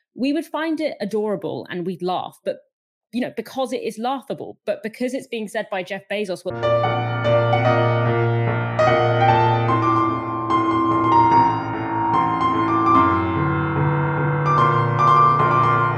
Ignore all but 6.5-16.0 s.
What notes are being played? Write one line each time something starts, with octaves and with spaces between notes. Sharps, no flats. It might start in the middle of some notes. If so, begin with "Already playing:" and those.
Already playing: A#2
D5
A#1 F#5
A#2 D5
F#5
A#2 D#5
A#2
A#1
D#5
A#2 F#5
G5
A#2 A5
A2 C6
D6
C6
A2
A2 C6
C6
A#1 C6
C6
A#5
A1 A#5
A2
A1 C6
C6
A2
D6
D6
F#2 C6
G1
G1
G1
D6
A#2 C6
A#2 D6
C6
D6
A#1 C6
D6
C6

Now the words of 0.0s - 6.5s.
We would find it adorable and we'd laugh. But you know, because it is laughable, but because it's being said by Jeff Bezos, we're